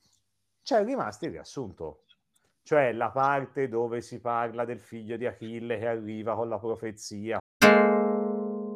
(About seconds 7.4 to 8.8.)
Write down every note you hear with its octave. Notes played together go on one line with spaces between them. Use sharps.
G#3 A#3 A4 C5